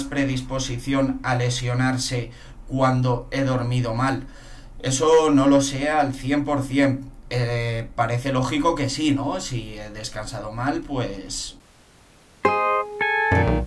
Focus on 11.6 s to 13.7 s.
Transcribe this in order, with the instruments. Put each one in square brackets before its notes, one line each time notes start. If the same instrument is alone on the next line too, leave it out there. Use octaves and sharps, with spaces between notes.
[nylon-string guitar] G#4 [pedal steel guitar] C5 D#5
[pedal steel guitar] A4 G#5
[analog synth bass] F#2 [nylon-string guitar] A#2 D#3
[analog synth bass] B1